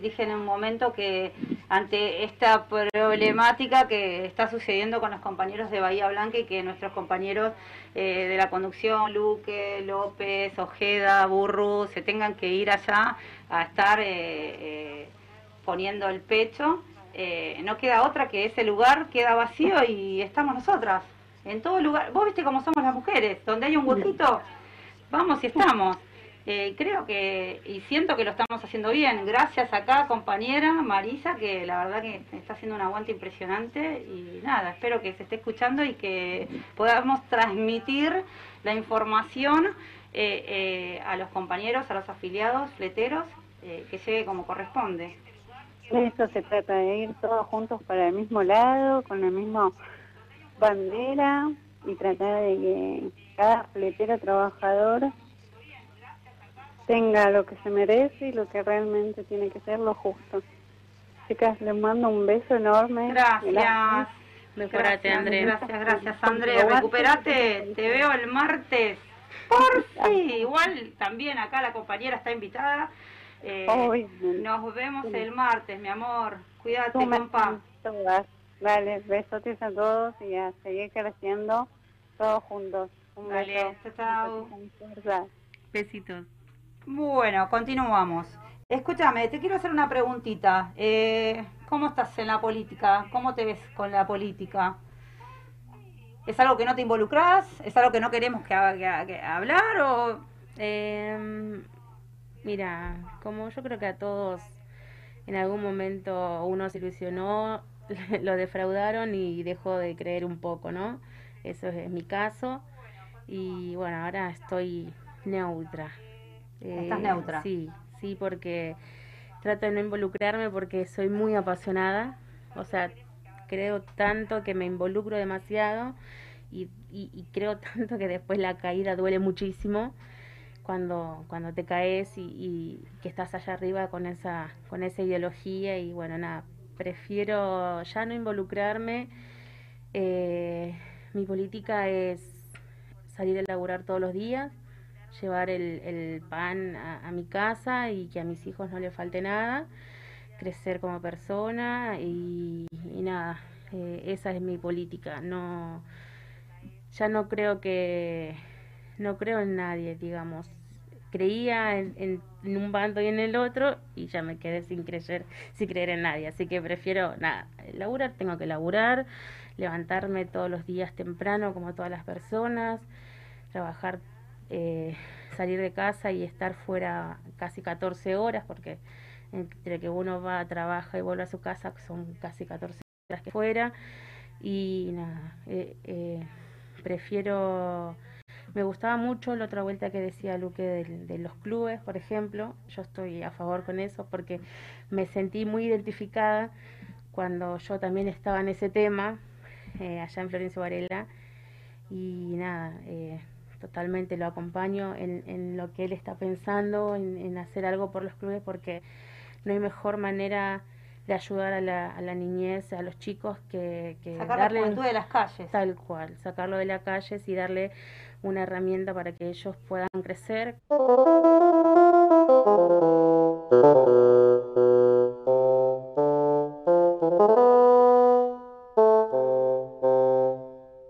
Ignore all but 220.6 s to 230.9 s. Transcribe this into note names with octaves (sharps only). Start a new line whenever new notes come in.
D4
C4
B3
C4
E4
E4
F4
E4
E4
F4
F4
E4
C4
G#3
F3
F3
E3
B2
D3
C3
B2
B2
C3
D3
F3
E3
F3
G#3
A3
B3
A3
C3
C3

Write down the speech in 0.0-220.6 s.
dije en un momento, que ante esta problemática que está sucediendo con los compañeros de Bahía Blanca y que nuestros compañeros eh, de la conducción, Luque, López, Ojeda, Burru, se tengan que ir allá a estar eh, eh, poniendo el pecho, eh, no queda otra que ese lugar queda vacío y estamos nosotras. En todo lugar, vos viste cómo somos las mujeres, donde hay un huequito, vamos y estamos. Eh, creo que, y siento que lo estamos haciendo bien. Gracias acá, compañera Marisa, que la verdad que está haciendo un aguante impresionante. Y nada, espero que se esté escuchando y que podamos transmitir la información eh, eh, a los compañeros, a los afiliados, fleteros, eh, que llegue como corresponde. De eso se trata, de ir todos juntos para el mismo lado, con la misma bandera y tratar de que cada fletero trabajador tenga lo que se merece y lo que realmente tiene que ser lo justo. Chicas, les mando un beso enorme. Gracias. Mejorate, Gracias, André. Gracias, gracias, André. Recuperate. Te veo el martes. Por fin. Igual también acá la compañera está invitada. Eh, nos vemos el martes, mi amor. Cuídate, compa. Dale, besotes a todos y a seguir creciendo todos juntos. Un Dale, beso. chao, chao. Besitos. Bueno, continuamos. Escúchame, te quiero hacer una preguntita. Eh, ¿Cómo estás en la política? ¿Cómo te ves con la política? ¿Es algo que no te involucras? ¿Es algo que no queremos que, que que hablar? ¿O Eh, mira, como yo creo que a todos en algún momento uno se ilusionó, lo defraudaron y dejó de creer un poco, ¿no? Eso es mi caso. Y bueno, ahora estoy neutra. Estás neutra. Sí, sí, porque trato de no involucrarme porque soy muy apasionada. O sea, creo tanto que me involucro demasiado y, y- y creo tanto que después la caída duele muchísimo cuando, cuando te caes y, que estás allá arriba con esa, con esa ideología y bueno, nada, prefiero ya no involucrarme. Eh, mi política es salir a laburar todos los días, llevar el, pan a, mi casa y que a mis hijos no les falte nada, crecer como persona y, nada, eh, esa es mi política. No, ya no creo que no creo en nadie, digamos. Creía en, un bando y en el otro y ya me quedé sin creer, sin creer en nadie. Así que prefiero, nada, laburar, tengo que laburar, levantarme todos los días temprano como todas las personas, trabajar, eh, salir de casa y estar fuera casi 14 horas, porque entre que uno va, trabaja y vuelve a su casa son casi 14 horas que fuera. Y nada, eh, eh, prefiero me gustaba mucho la otra vuelta que decía Luque de, los clubes, por ejemplo. Yo estoy a favor con eso porque me sentí muy identificada cuando yo también estaba en ese tema, eh, allá en Florencio Varela. Y nada, eh, totalmente lo acompaño en, lo que él está pensando, en, hacer algo por los clubes, porque no hay mejor manera de ayudar a la, a la niñez, a los chicos, que, que darle de las calles. Tal cual, sacarlo de las calles y darle una herramienta para que ellos puedan crecer,